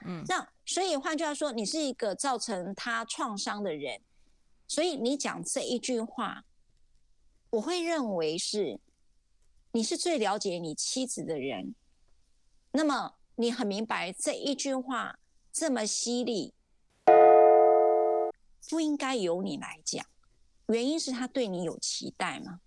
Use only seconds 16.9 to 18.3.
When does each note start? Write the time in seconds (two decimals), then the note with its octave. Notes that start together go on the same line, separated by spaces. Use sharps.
17.07 F4 A4 D#5 F5 F#5